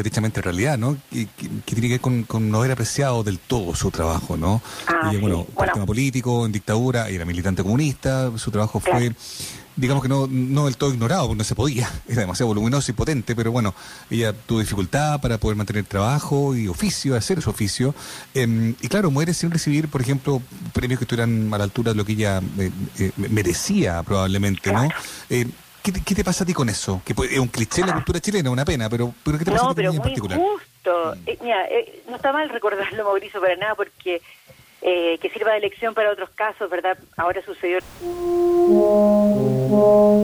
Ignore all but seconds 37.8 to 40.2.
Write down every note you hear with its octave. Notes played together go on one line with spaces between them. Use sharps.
F4
G#3
C3
G#3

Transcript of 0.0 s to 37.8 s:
derechamente realidad, ¿no? Que, tiene que ver con, no haber apreciado del todo su trabajo, ¿no? Ah, bueno, bueno. tema político, en dictadura, era militante comunista, su trabajo fue digamos que no, no del todo ignorado, porque no se podía, era demasiado voluminoso y potente, pero bueno, ella tuvo dificultad para poder mantener trabajo y oficio, hacer su oficio, em, y claro, muere sin recibir, por ejemplo, premios que estuvieran a la altura de lo que ella eh, eh, merecía probablemente, ¿no? Eh, ¿qué, te pasa a ti con eso? Que es un cliché en la cultura chilena, una pena, pero, pero ¿qué te pasa no, a ti pero en muy particular? justo. Eh, mira, eh, no está mal recordarlo, Mauricio, para nada, porque eh, que sirva de lección para otros casos, ¿verdad? Ahora sucedió